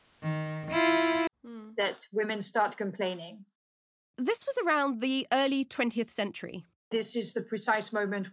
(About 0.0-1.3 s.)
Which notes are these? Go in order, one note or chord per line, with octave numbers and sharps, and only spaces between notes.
D#3
E4 F4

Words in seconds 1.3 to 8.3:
mm. that women start complaining. This was around the early 20th century. This is the precise moment